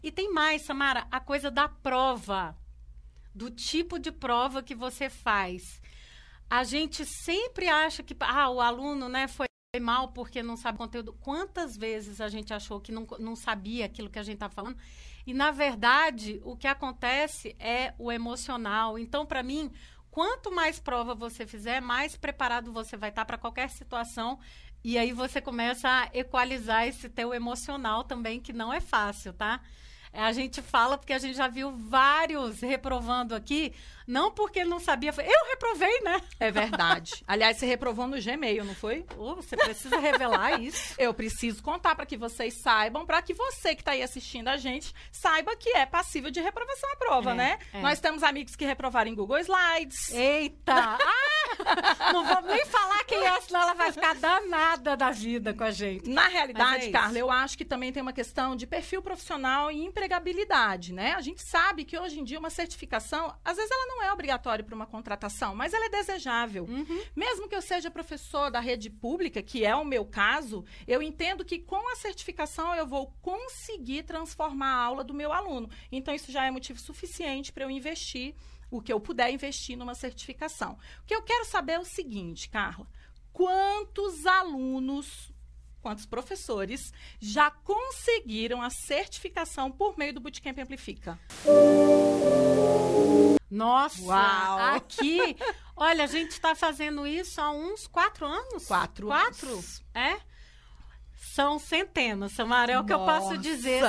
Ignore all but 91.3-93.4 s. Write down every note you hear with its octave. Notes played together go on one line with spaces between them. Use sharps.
A#2 G3 D4 D5
F2 C3 F3 D5
G#4
G2 D#3 G#3 D4 G#4